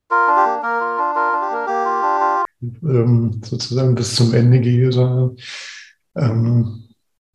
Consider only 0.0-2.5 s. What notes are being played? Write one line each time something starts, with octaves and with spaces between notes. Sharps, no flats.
F4 A#4
D4
G4
A#3
A#3 A#4
F4
D4
F4 A#4
D4
G4
A#3 A#4
A#3 G4
F4
D4
F4